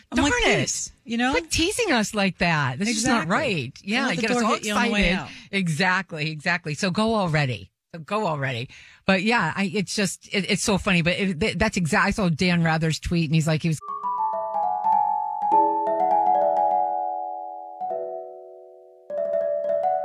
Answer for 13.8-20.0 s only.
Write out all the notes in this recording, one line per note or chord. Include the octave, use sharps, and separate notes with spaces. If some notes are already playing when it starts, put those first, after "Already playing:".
Already playing: G#4 D6
C#6
B5
A5
E5
G#5
F#5
A5
G#5
G#5
E4 G#4 D5 A5
E5
F#5
G#5
F#5
D5
E5
G#5
F#5
F#5
F#4 B4 D5 E5
D5
E5
D5
E5
D5
D5
E5
F#5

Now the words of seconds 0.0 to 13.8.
I'm Darn like, it. you know? Quit teasing us like that. This is not right. Yeah, get us all hit you on the way excited. Exactly, exactly. So go already. Go already. But yeah, I, it's just, it, it's so funny. But it, th- that's exactly, I saw Dan Rather's tweet and he's like, he was